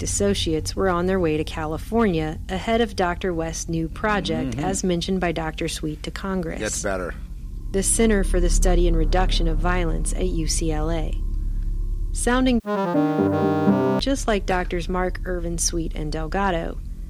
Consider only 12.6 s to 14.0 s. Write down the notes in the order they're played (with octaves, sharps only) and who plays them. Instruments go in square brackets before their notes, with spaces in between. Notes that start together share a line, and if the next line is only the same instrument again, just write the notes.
[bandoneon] G#3
G3
F3
[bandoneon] D#3 [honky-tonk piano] D4
[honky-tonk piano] G2
[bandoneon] D#3
[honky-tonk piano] G2
[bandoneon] C3 [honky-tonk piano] G3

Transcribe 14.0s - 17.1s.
just like doctors Mark Irvin Sweet and Delgado,